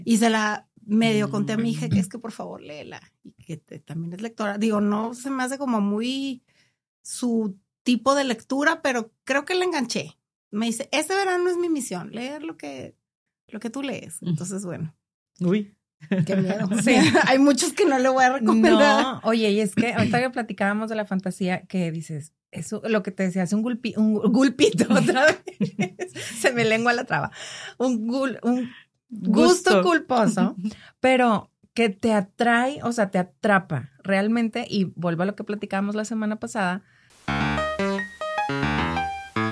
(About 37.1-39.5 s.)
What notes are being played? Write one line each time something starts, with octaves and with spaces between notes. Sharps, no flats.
C#2
D2
D#5
G3
A#6
D#5
G#5
C#3
D2
E2
G5
A2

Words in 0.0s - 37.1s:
Y se la medio conté a mi hija que es que por favor léela y que también es lectora. Digo, no se me hace como muy su tipo de lectura, pero creo que la enganché. Me dice, este verano es mi misión, leer lo que, lo que tú lees. Entonces, bueno. Uy. Qué miedo. Sí, hay muchos que no le voy a recomendar. No, oye, y es que ahorita que platicábamos de la fantasía, que dices, eso, lo que te decía, hace un, gulpi, un gulpito otra vez. Se me lengua la traba. Un, gul, un gusto culposo, pero que te atrae, o sea, te atrapa realmente. Y vuelvo a lo que platicábamos la semana pasada